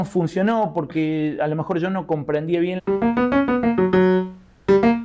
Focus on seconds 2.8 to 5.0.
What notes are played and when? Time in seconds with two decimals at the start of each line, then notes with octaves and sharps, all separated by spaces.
2.87 G3
3.02 A#3
3.17 B3
3.32 C#4
3.48 B3
3.63 A#3
3.78 F#3
3.93 F#3
4.68 G3
4.83 A#3